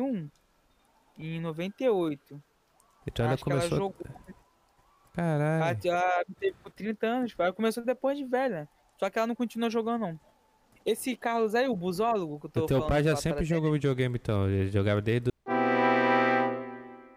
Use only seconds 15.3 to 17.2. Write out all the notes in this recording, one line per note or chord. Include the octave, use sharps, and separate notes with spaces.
B2 B3 C4 E4 G4